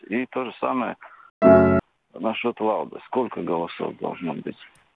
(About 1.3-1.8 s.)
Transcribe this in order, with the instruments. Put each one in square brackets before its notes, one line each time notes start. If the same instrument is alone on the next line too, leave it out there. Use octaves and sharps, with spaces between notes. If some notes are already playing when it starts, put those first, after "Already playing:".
[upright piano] F#2 C#3 F#3 A3 E5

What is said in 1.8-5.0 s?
насчет Лауда. Сколько голосов должно быть?